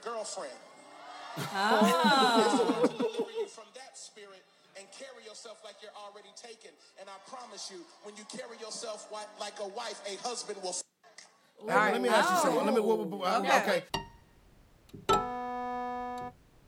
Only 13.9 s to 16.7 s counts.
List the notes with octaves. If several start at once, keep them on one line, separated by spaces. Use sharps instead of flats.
A#5
B3 A4 G#5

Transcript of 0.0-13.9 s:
girlfriend. Ah. It's to deliver you from that spirit and carry yourself like you're already taken. And I promise you, when you carry yourself like a wife, a husband will. Hey, well, let me ask you something. Let me. what- what- what- uh, Okay.